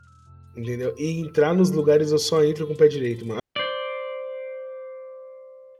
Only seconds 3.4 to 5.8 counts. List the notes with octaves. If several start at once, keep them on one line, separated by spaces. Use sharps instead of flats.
C5 D5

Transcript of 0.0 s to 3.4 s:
Entendeu? E entrar nos lugares eu só entro com o pé direito, mano.